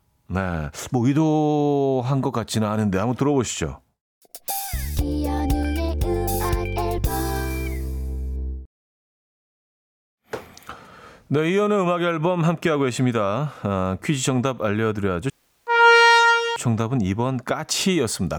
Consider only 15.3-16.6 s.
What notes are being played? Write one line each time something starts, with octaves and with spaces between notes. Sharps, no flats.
A#4